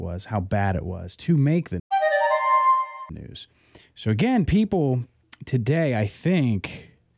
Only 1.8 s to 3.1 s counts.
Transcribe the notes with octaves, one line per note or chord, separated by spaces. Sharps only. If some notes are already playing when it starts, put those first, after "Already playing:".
G5
D#5
D5
A#5
C6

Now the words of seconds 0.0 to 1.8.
was, how bad it was to make the